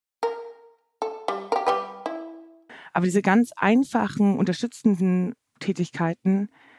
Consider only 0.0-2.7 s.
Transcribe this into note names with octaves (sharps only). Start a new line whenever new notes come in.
A#4
A4
G3
G4 A#4
G3 G4 B4
E4